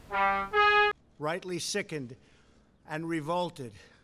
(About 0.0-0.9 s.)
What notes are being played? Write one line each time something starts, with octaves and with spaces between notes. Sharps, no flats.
G3
G#4